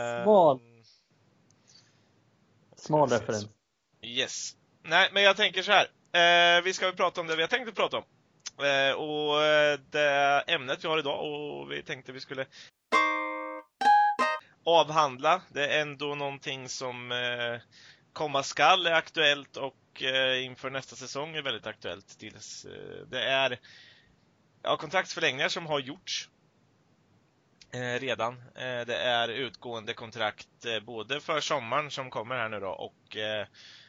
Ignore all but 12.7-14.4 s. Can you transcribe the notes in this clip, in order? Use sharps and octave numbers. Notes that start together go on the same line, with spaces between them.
D#4 C5 C#6 D6
G5 G#5
C5 D#5 A#5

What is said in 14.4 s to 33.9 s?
avhandla, det är ändå någonting som eh, komma skall är aktuellt och Eh, inför nästa säsong är väldigt aktuellt. Eh, det är ja, kontraktsförlängningar som har gjorts eh, redan. det är utgående kontrakt både för sommaren som kommer här nu då och